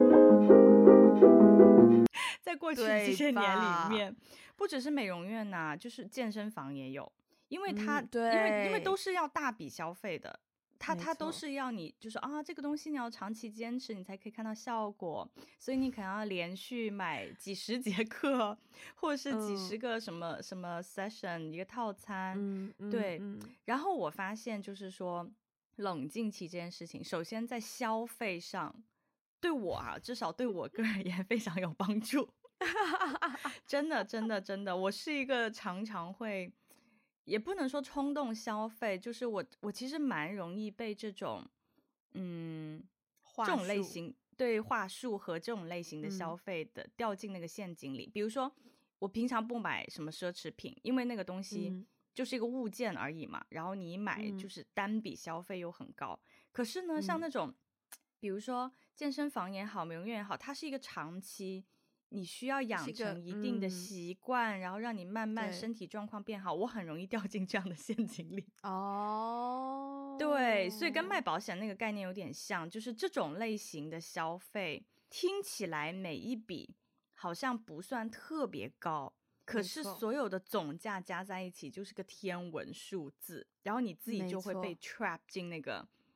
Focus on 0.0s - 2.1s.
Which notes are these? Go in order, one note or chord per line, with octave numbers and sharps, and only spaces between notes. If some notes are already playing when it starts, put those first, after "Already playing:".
Already playing: B3 D#4 G#4 C5
D#4 G#4 C5
G#3
C4 D#4 G4 A#4
G#3
C4 D#4 G4 A#4
G#3
B3 E4 G4 B4
G#3
B3 E4 G4 B4
A#2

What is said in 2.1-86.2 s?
在过去这些年里面，不只是美容院呐、啊，就是健身房也有，因为它、因为因为都是要大笔消费的。它它都是要你，就是啊，这个东西你要长期坚持，你才可以看到效果。所以你可能要连续买几十节课，或者是几十个什么、嗯、什么 session 一个套餐。嗯、对、嗯。然后我发现，就是说冷静期这件事情，首先在消费上，对我啊，至少对我个人也非常有帮助。真的，真的，真的，我是一个常常会。也不能说冲动消费，就是我我其实蛮容易被这种，嗯，这种类型对话术和这种类型的消费的、嗯、掉进那个陷阱里。比如说，我平常不买什么奢侈品，因为那个东西就是一个物件而已嘛。嗯、然后你买就是单笔消费又很高。嗯、可是呢，像那种，比如说健身房也好，美容院也好，它是一个长期。你需要养成一定的习惯，嗯，然后让你慢慢身体状况变好。我很容易掉进这样的陷阱里。哦，对，所以跟卖保险那个概念有点像，就是这种类型的消费，听起来每一笔 好像不算特别高，可是所有的总价加在一起就是个天文数字，然后你自己就会被 trap 进那个，